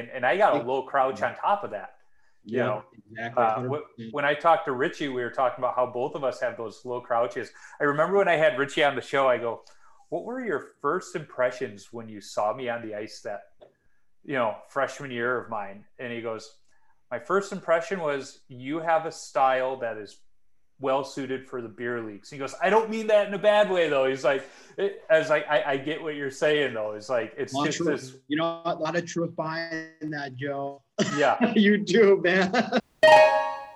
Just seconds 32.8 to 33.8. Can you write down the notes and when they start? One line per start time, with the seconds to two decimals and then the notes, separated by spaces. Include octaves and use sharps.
33.03 D#5
33.07 A#5
33.12 G#5
33.16 C#5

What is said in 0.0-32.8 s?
And, and I got a low crouch on top of that. You Yeah, know, exactly. Uh, when I talked to Richie, we were talking about how both of us have those low crouches. I remember when I had Richie on the show, I go, "What were your first impressions when you saw me on the ice that, you know, freshman year of mine?" And he goes, "My first impression was you have a style that is well suited for the beer leagues." He goes, "I don't mean that in a bad way, though." He's like, it, "As like I, I get what you're saying, though. It's like it's just truth. this, You know, a lot of truth behind that, Joe. yeah, you do, man.